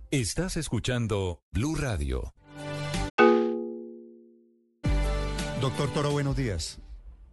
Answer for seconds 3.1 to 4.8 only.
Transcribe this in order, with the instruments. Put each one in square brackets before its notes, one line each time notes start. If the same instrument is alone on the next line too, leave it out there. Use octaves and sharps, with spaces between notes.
[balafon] A#3 F4 G#4 B4 G#5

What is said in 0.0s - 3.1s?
Estás escuchando Blue Radio.